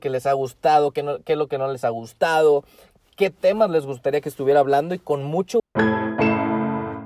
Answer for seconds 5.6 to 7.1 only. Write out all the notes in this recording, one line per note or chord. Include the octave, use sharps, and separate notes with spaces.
F1 A2 A4 G#6
F#1 A2 A4 C7 C#7 E7